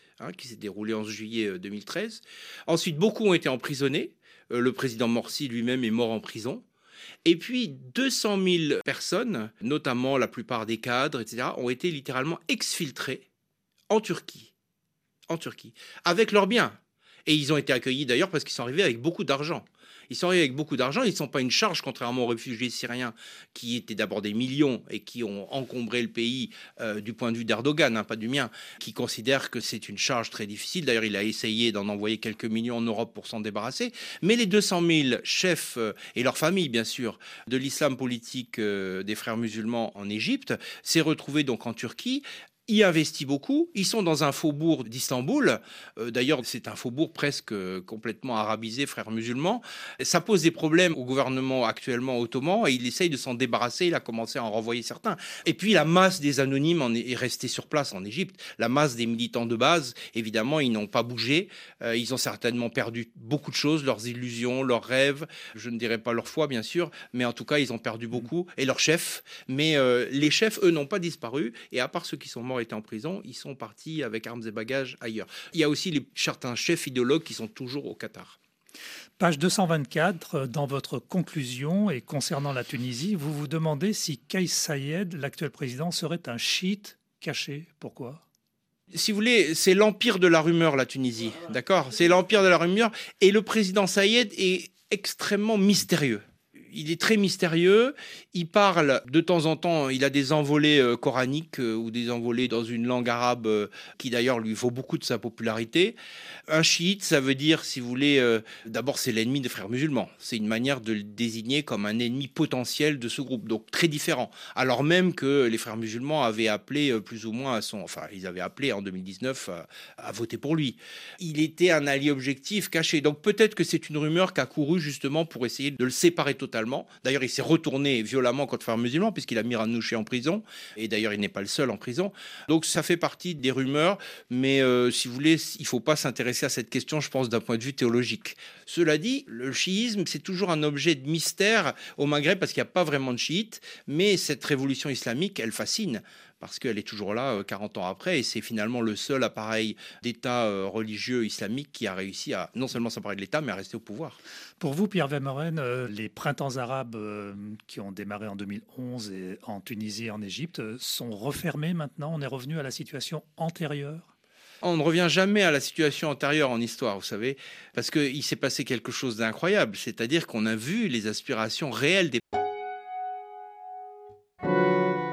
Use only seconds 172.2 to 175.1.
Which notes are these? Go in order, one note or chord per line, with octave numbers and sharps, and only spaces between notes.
G#4 F#5
D3 F3 F#3 F#4 B4